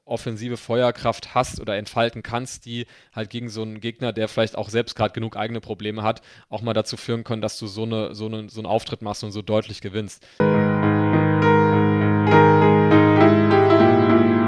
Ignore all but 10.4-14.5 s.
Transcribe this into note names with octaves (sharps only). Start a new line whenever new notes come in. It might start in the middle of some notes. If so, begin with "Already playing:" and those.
Already playing: G#2 D#3 G#3 A#4 B4
G#2
G#2
D#3
G#3 A#4
G#2
G#2
G#4
D#3 A#4
G#3 G#4
G#2 D#4
G4
G#3 E4
G#3 G4
E4
A#2 G4
A#2 E4